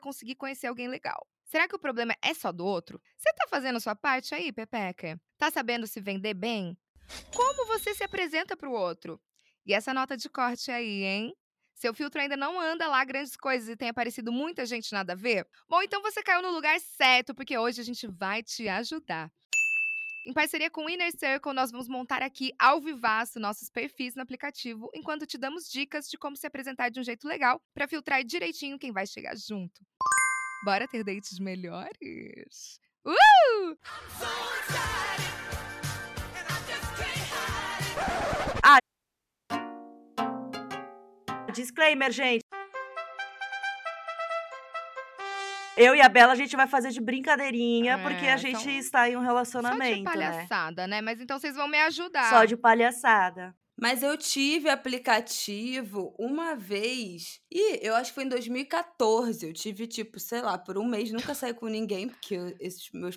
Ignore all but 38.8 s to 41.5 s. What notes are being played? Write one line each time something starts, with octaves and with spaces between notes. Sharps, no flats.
A#3 D4 F4 F#4 A#4
C3 G3 A3 A#3 C4
G#4 F5
G4 G#4 C#5
B2 C4 G4 D#5